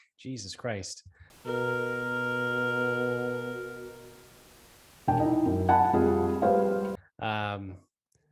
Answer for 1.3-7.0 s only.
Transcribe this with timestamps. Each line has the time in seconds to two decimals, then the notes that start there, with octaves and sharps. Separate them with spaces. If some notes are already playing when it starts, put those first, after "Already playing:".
1.46 B2 A#4
5.08 E1 D4 G5 G#5
5.20 D#4 E4
5.46 F#2
5.68 D#5 F#5 G#5 A5 B5
5.93 F2 G3 F4 G#4
6.42 G3 B4 C5 F5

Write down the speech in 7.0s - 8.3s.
Um